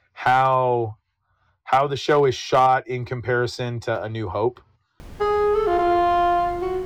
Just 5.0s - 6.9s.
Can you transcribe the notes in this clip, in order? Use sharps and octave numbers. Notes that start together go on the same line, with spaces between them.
G#4
A4
F4
F4
F#4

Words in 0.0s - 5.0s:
how how the show is shot in comparison to a new hope.